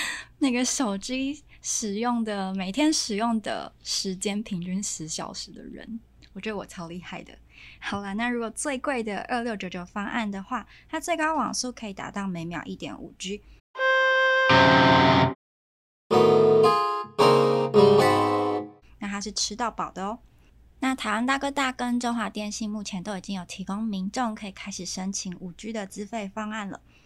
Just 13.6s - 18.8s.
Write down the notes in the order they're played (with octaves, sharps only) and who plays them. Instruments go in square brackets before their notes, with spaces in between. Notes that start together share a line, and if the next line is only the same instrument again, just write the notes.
[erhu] C5
[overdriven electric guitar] F#2 C3
[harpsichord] D2 A2 D#3 B3
F4 G#4
C#3 A#3 C4 D4 D#4 A#4
C#2 G#2 G3
G#2 B2 C4 F#5 A5 B5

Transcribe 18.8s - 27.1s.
那它是吃到饱的哦。那台湾大哥大跟中华电信目前都已经有提供民众可以开始申请五 G 的资费方案了。